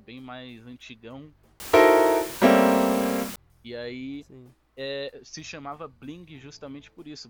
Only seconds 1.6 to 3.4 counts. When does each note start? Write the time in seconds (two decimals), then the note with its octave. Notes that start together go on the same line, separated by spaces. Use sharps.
1.73 D#4 E4 F#4 A4 A#4 C5
2.42 G3 A3 A#3 C4 C#4